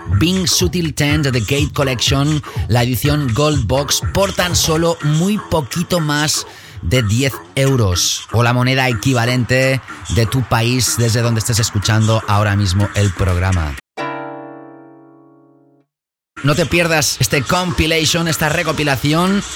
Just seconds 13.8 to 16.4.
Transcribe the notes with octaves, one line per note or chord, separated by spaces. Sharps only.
C#3 D4 E4 A#4 G5 A#5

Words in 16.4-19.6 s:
No te pierdas este compilation, esta recopilación.